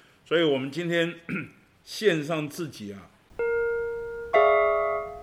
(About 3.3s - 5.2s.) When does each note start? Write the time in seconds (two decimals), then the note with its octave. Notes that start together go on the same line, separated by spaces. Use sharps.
3.39 A#4
4.33 G#4 D5 E5 F5 C#6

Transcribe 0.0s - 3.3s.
所以我们今天献上自己啊，